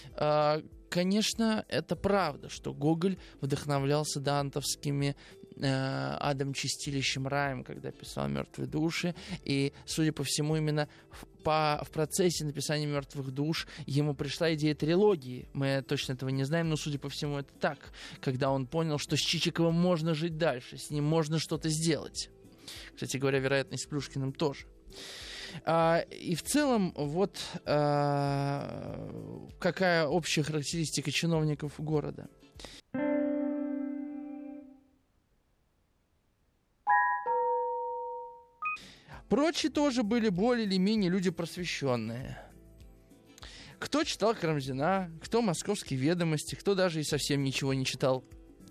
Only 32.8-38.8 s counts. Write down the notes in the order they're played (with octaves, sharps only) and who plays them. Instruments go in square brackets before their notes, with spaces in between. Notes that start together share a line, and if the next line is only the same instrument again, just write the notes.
[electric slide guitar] C4 D4
[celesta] G#5 B5 G#6 A#6
B4 A#5
D#6 D#7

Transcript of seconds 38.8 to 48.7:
Прочие тоже были более или менее люди просвещенные. Кто читал Карамзина, кто московские ведомости, кто даже и совсем ничего не читал.